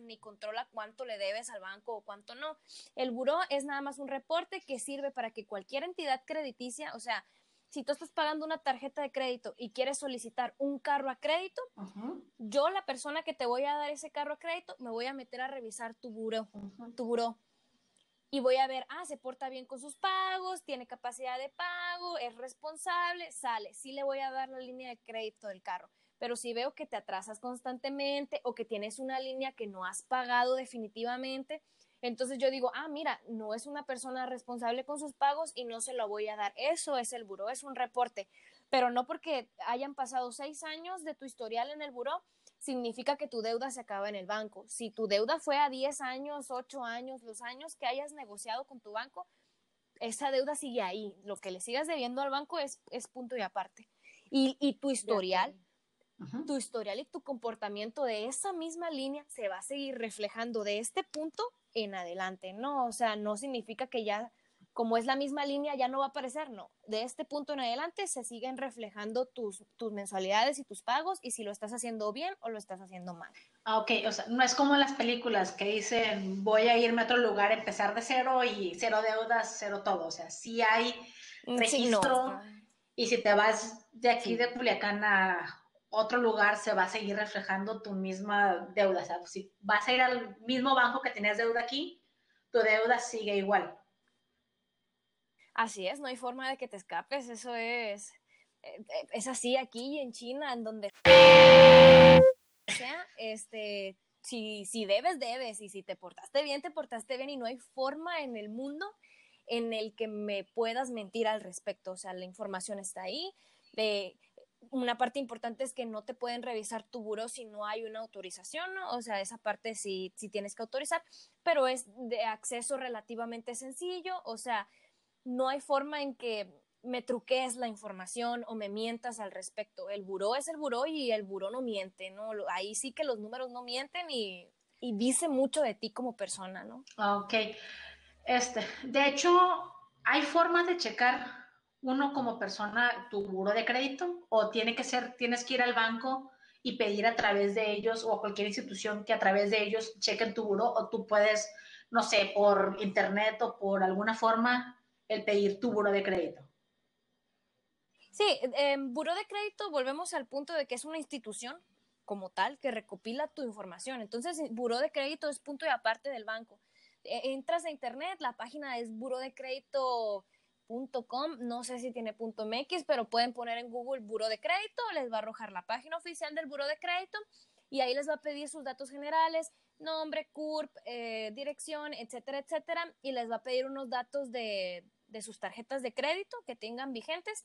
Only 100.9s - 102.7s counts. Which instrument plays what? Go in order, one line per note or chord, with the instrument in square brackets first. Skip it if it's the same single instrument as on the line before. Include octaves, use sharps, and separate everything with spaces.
[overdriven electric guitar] E2 D4 [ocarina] C5